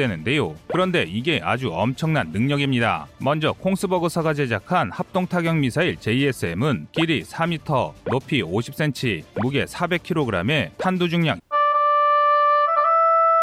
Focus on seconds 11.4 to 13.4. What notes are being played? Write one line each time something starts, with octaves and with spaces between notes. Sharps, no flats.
D5
D5
E5
D5
E5